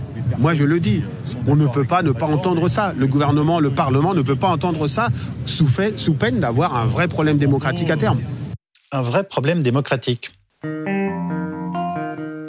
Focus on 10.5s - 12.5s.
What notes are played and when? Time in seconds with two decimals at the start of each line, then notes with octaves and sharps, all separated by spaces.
10.64 D#3
10.86 G3
11.08 F2
11.30 D#3
11.52 F2
11.75 F4
11.96 D#3
12.18 D#3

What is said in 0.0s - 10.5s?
Moi, je le dis, on ne peut pas ne pas entendre ça. Le gouvernement, le Parlement ne peut pas entendre ça sous, fait, sous peine d'avoir un vrai problème démocratique à terme. Un vrai problème démocratique.